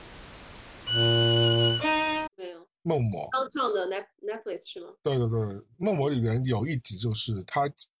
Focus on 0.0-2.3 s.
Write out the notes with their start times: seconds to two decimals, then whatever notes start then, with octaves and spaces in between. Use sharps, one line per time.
0.88 A#2 F#6
1.82 D#4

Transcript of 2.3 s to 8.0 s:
梦魔刚上的 Net Netflix 是吗？对对对，梦魔里面有一集就是他。